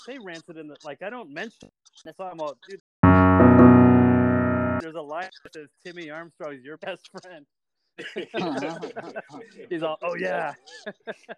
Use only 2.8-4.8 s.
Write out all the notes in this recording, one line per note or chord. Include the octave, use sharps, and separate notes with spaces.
F#2
B2
B2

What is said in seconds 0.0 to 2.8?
say rancid in the like. I don't mention. That's why I'm all, dude.